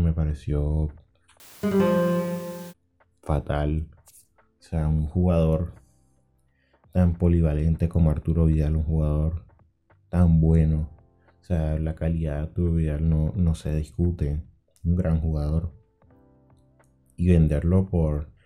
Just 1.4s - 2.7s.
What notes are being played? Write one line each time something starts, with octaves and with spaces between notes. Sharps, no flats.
G#3
G3
F3